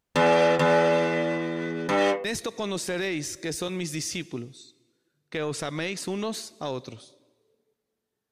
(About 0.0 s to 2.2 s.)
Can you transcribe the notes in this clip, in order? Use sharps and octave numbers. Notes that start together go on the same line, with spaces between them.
E2
E2
G2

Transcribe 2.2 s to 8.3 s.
esto conoceréis que son mis discípulos, que os améis unos a otros.